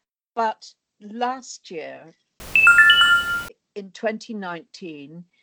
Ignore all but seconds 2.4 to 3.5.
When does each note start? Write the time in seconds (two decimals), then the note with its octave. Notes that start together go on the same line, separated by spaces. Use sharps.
2.55 E7
2.67 F6
2.78 A6
2.90 F#7
3.01 F6